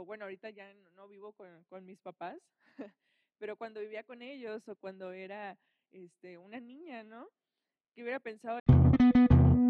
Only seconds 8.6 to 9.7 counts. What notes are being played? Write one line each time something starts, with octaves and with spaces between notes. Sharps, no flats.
E2 C3 B3
B3
C4
B3
B3
E2 C3 B3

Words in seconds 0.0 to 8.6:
bueno, ahorita ya no, vivo con, con, mis papás, pero cuando vivía con ellos o cuando era este, una niña, ¿no? ¿Qué hubiera pensado